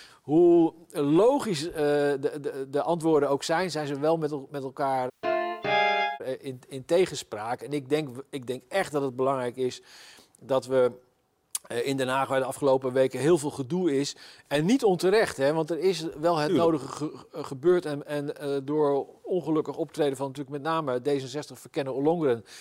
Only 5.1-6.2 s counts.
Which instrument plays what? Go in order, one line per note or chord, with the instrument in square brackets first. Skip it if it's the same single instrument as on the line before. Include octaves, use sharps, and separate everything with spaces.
[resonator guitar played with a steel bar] A3 F4
[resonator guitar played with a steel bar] G3 G#3 [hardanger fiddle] F5 G#5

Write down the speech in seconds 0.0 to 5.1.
hoe logisch eh, de, de, de antwoorden ook zijn, zijn ze wel met, met elkaar